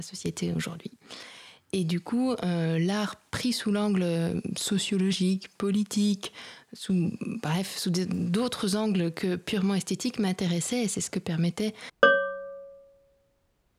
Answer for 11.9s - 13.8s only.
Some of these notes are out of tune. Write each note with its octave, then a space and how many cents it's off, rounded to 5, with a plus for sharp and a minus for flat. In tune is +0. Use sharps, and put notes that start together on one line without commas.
C#5 +0 D6 +10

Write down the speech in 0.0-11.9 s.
société aujourd'hui. Et du coup, euh, l'art pris sous l'angle sociologique, politique, sous, bref, sous d'autres angles que purement esthétiques m'intéressait et c'est ce que permettait